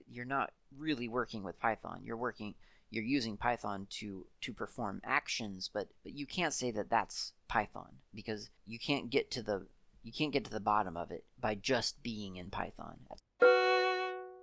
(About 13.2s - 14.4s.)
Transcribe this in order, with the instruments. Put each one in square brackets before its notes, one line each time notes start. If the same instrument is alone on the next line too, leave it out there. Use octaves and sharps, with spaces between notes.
[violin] F#4 [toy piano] B4